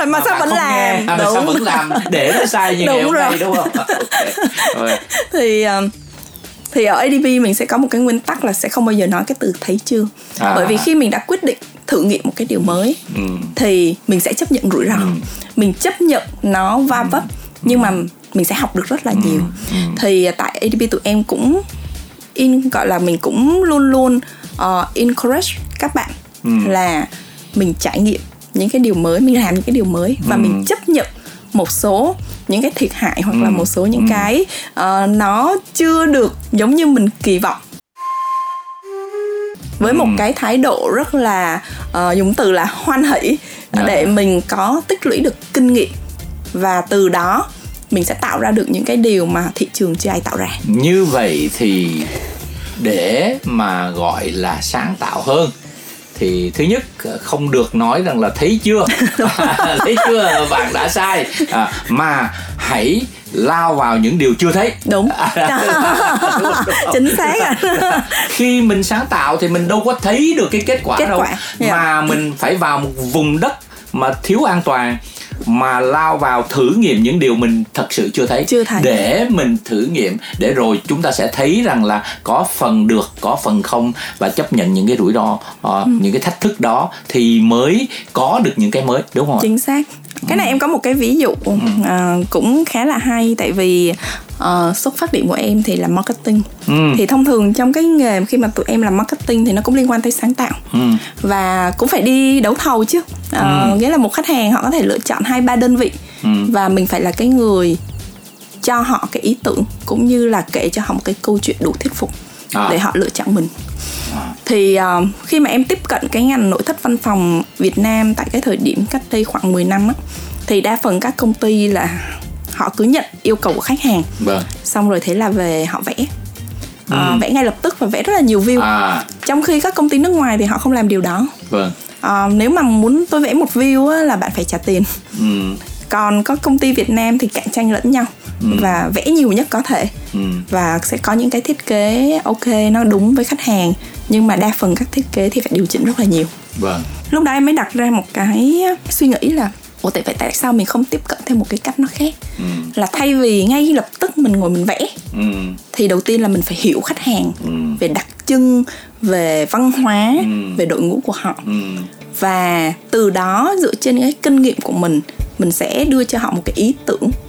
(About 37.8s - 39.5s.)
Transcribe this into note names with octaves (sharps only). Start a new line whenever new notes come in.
C6
G4
G#4